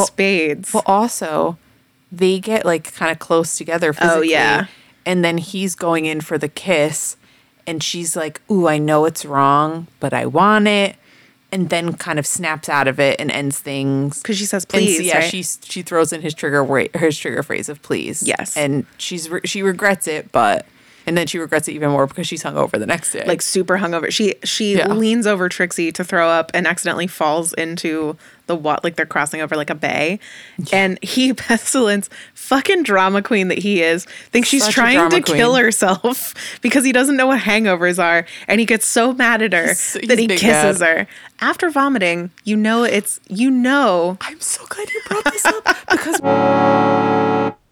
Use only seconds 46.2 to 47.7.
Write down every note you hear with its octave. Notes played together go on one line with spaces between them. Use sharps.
A2 D3 F#3 C#4